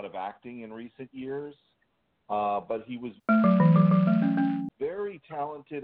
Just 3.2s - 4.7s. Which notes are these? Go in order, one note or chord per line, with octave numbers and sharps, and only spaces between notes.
A3
F#3
E3
F#3
F#3
A3
C#4
C#4